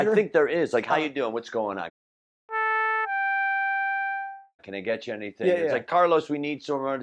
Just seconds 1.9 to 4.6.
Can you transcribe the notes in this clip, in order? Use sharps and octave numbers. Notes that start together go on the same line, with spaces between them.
A4
G5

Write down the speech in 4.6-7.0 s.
Can I get you anything? Yeah, it's yeah. like Carlos, we need someone.